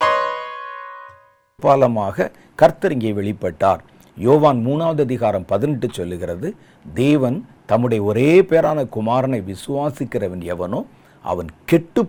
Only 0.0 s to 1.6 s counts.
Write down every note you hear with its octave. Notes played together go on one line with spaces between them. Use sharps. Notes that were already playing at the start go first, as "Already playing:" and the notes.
B4 C#5 D#5 C6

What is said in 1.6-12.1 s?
பாலமாக கர்த்தர் இங்கே வெளிப்பட்டார். யோவான் மூணாவது அதிகாரம் பதினெட்டு சொல்லுகிறது தேவன் தம்முடைய ஒரே பேரான குமாரனை விசுவாசிக்கிறவன் எவனோ அவன் கெட்டு